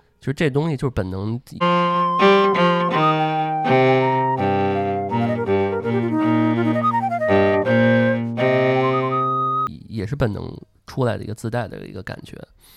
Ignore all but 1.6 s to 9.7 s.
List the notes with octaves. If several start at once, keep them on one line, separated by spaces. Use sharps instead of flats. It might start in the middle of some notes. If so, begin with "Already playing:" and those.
Already playing: F3 C6
G3
F3
D#3 C6
D#6
G5
C3
A#5
G2 G5
F5
A#2 A#5
F5
D#5
A#4
G2 G4
G4
A#4
A#2 A#4
G4
F4
D#4
A#2
F4
D#4
D#5
D#6
A#5
G5
F5
D#5
G2
A#2 C5
C3 D#5
G5
C6
D#6
C6
D#6